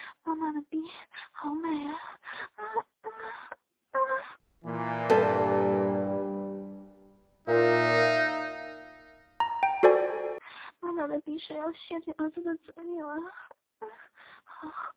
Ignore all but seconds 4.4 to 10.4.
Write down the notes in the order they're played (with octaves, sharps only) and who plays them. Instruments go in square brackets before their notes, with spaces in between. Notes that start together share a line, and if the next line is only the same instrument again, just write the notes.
[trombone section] A#2 E3
[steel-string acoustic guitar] G2 [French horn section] G3 [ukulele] A4 B4 C5
[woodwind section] A#2 [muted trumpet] D#4 [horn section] E5 F5
[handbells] A#5
G5
F#4 A4 C5 D5 G#5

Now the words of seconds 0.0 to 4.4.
妈妈的鼻好美啊，啊啊啊！